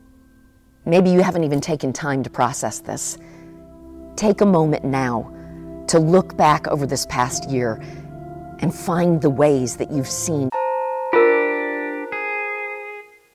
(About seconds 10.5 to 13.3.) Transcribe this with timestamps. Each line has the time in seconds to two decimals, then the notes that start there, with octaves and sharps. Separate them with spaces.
10.52 C5 A5 A#5
11.13 D4 F4 G4 A#4
12.12 G#4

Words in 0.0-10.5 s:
Maybe you haven't even taken time to process this. Take a moment now to look back over this past year and find the ways that you've seen